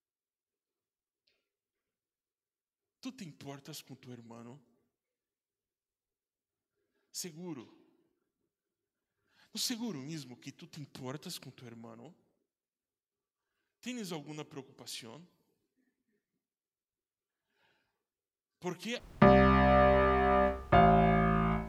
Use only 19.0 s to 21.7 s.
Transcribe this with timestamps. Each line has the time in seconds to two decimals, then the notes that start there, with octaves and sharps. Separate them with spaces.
19.22 C2
20.72 A1 F5